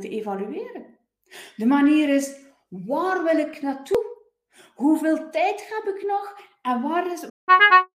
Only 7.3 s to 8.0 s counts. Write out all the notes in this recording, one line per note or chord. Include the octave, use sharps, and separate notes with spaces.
F#4
G#4
F#4